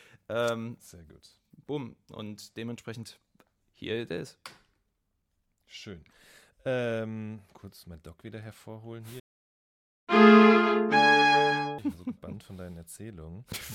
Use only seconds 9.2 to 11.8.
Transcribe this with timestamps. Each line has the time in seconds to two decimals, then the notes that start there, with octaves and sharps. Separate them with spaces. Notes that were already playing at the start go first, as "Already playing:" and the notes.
10.08 A3 F4 G#4
10.89 D3 G#5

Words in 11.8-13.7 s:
Ich bin so gebannt von deinen Erzählungen.